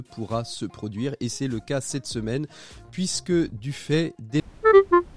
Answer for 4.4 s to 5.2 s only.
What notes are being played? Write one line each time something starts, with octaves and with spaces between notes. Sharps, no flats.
A4
G4
F4